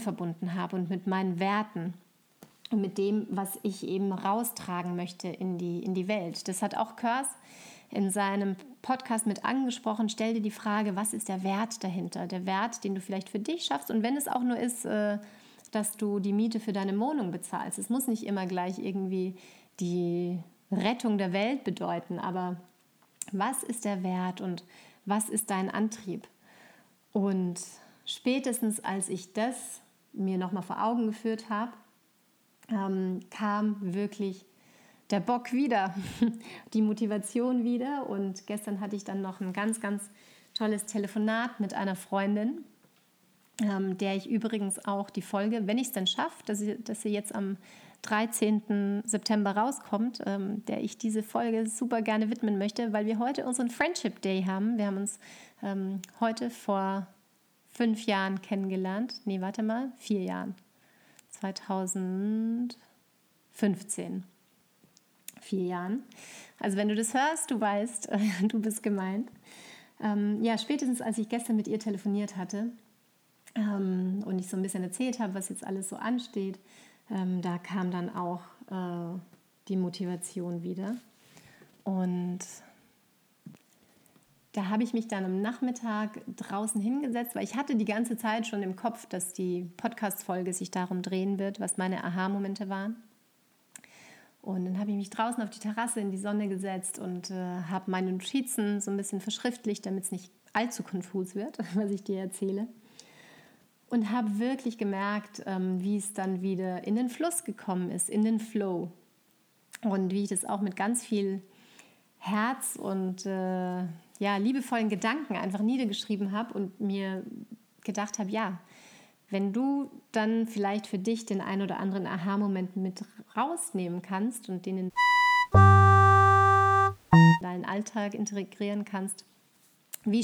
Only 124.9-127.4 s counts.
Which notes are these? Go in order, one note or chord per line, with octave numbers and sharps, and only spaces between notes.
B5
G2 G4
E3 A#5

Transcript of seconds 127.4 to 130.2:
deinen Alltag integrieren kannst, wie